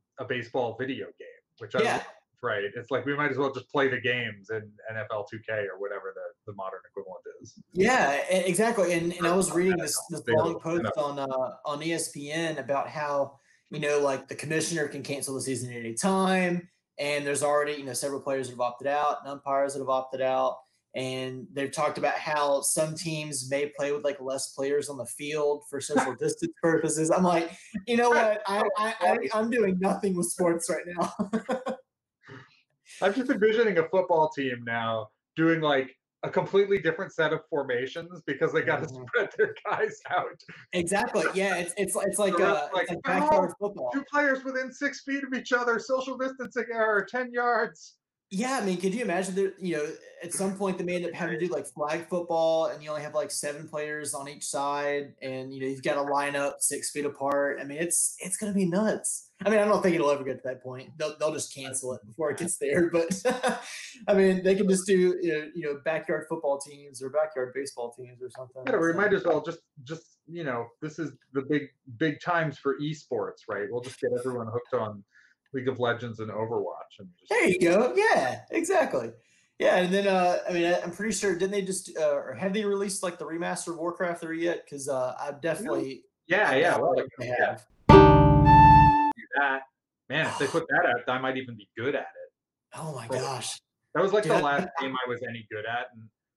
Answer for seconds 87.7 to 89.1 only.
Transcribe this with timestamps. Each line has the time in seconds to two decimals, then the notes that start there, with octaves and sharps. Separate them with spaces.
87.89 G#1 C#2 D4 D#4 G4
88.46 A5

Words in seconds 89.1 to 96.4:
do that. Man, if they put that out, I might even be good at it. Oh my gosh. That was like Dude, the last game I was any good at, and